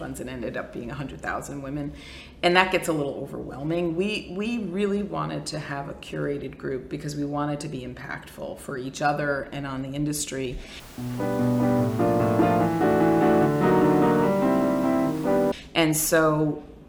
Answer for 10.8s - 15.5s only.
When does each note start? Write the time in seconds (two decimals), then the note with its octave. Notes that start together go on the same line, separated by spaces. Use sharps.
10.98 B2
11.17 G3 B3 D4 G4
11.39 B2
11.59 G3 B3 D4 G4
11.78 A2
11.99 F3 A#3 D4 F4
12.20 A2
12.39 F3 A#3 D4 F4
12.60 E3
12.81 A3 D4 F#4
13.00 E3
13.21 A3 D4 F#4
13.41 D3
13.61 F#3 A#3 D#4 F#4
13.81 D3
14.02 F#3 A#3 D#4 F#4
14.22 G3
14.42 C4 E4
14.62 G3
14.83 C4 E4
15.03 D#3
15.24 G3 B3 D4 G4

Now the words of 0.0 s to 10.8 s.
funds, and ended up being hundred thousand women, and that gets a little overwhelming. We we really wanted to have a curated group because we wanted to be impactful for each other and on the industry,